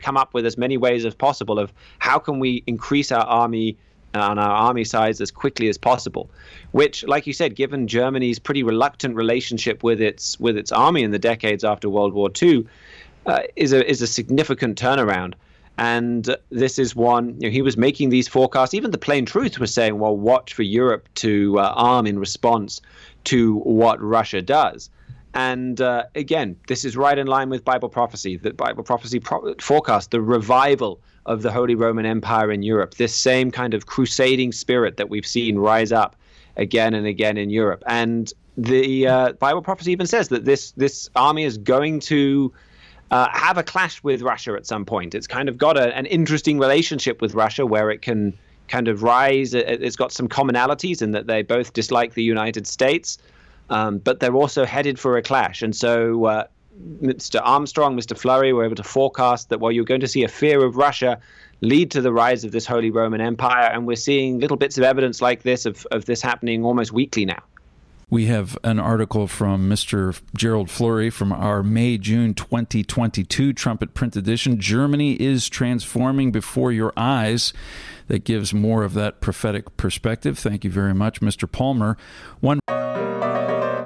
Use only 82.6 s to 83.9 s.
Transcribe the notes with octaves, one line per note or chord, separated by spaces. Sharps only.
B2 C#5 D#5
G3 A#3
B2 D5 E5
C#5 D#5
G3 A#3 C#5 D#5
C5 D5